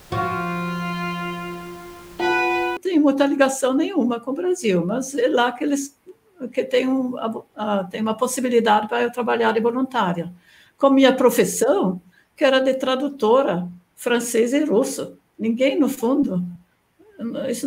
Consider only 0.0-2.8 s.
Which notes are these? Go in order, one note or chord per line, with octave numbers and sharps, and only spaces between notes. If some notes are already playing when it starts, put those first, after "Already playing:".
F3 F4 F#4
F4 B4 F#5 A5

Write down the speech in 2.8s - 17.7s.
tem muita ligação nenhuma com o Brasil, mas é lá que eles que tem, um, a, tem uma possibilidade para eu trabalhar de voluntária. Com minha profissão, que era de tradutora francês e russo. Ninguém, no fundo, isso